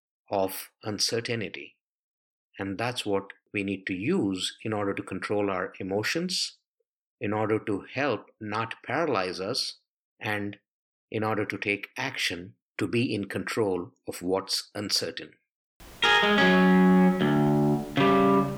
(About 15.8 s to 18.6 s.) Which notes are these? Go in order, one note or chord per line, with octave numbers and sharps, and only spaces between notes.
G#4 A#4
G#3
F#3 C#4
D2
C#3 G3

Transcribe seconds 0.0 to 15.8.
of uncertainty. And that's what we need to use in order to control our emotions, in order to help not paralyze us, and in order to take action to be in control of what's uncertain.